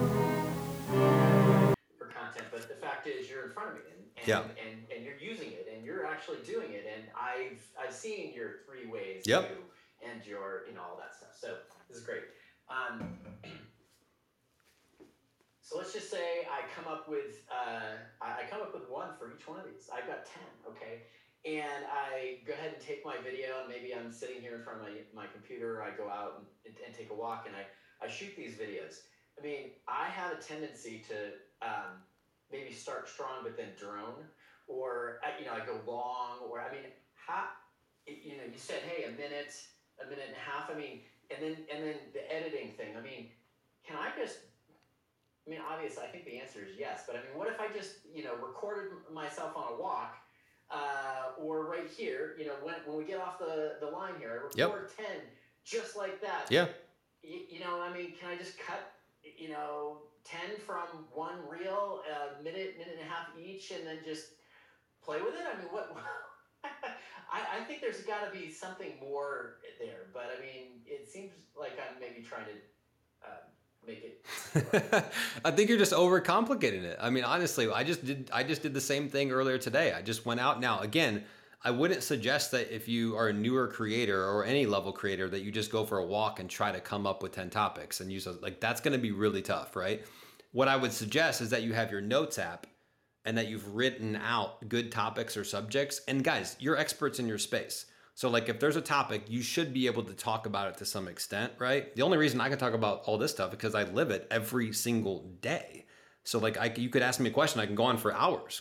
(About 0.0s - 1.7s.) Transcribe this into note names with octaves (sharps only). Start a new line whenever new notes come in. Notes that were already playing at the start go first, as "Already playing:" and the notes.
Already playing: E2 C3 E3 G#3 B3
D#4
C#4
C3 D#3 G3 D4